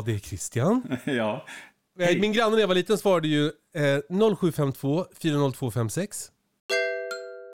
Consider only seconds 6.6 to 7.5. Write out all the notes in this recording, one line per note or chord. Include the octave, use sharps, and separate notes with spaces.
G4 B4 E5 G6 C7
F6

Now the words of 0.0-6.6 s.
det är Christian. ja. Eh, Min granne när jag var liten svarade ju eh, 0752 40256.